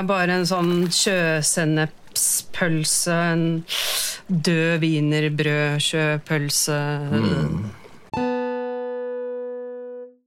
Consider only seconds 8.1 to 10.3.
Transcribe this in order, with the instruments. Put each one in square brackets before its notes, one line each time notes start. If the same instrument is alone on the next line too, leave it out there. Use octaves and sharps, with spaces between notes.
[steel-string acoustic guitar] B3 A5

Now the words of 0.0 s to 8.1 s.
bare en sånn sjøsennepspølse. En død wienerbrødkjøpølse.